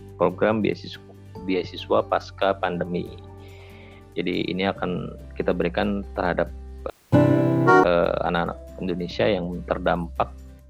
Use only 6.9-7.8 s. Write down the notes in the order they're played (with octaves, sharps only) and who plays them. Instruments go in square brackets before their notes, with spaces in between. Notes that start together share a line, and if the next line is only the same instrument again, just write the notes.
[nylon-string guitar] C3 E3 D4
[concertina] F#4 A#4